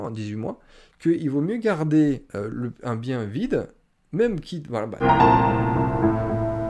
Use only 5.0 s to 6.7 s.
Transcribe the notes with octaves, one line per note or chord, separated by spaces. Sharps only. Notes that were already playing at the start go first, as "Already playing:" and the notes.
Already playing: C2 A#2 F3 A#4 G5
A#5
A#2 A5
A#2
C2
A2
A2